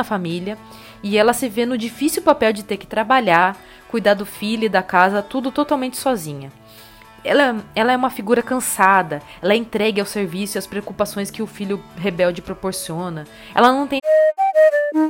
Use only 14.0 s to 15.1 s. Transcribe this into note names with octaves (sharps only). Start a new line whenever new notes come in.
D#5
G5
D#5
D5
D#4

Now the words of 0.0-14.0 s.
família e ela se vê no difícil papel de ter que trabalhar, cuidar do filho e da casa, tudo totalmente sozinha. Ela, ela é uma figura cansada, ela é entregue ao serviço e às preocupações que o filho rebelde proporciona. Ela não tem